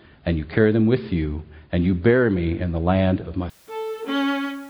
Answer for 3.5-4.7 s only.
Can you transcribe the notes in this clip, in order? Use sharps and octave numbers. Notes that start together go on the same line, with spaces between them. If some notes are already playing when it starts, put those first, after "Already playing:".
A4
C#4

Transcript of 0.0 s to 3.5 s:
and you carry them with you, and you bury me in the land of my